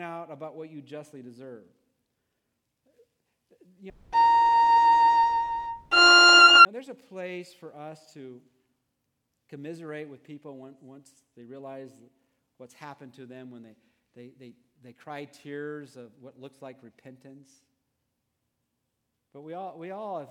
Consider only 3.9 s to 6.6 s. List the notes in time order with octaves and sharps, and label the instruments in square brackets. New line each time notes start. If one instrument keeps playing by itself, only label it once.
[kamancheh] A#5
[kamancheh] F4 [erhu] F6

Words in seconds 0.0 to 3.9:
out about what you justly deserve you